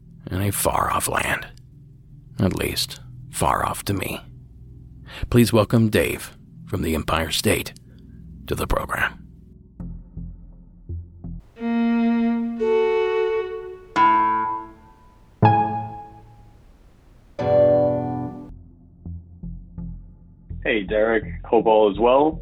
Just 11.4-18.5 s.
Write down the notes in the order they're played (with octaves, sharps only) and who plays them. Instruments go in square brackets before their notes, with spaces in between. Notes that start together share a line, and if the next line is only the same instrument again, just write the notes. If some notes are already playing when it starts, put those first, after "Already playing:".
[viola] A#3
[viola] F#4 [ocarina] A4
[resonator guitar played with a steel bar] A2
[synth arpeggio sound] A2 G#5
[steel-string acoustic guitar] E2 G2 B2 D4 D5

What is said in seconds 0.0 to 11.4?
in a far off land. At least, far off to me. Please welcome Dave from the Empire State to the program.